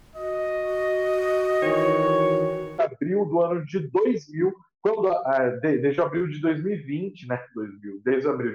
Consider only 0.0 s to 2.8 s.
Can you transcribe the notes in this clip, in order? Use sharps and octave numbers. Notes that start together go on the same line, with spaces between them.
F#4 D#5
D#3 E3 C#5